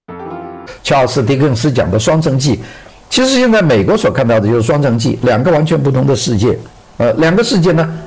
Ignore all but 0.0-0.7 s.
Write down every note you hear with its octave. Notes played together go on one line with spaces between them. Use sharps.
F2 A4
G4
E3
F4
G4